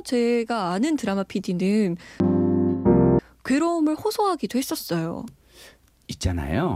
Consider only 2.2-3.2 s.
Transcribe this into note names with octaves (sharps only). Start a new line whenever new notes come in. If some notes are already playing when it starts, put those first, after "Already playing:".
Already playing: G2 F3 C4
C2 C3 F3 A#3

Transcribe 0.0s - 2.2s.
제가 아는 드라마 PD는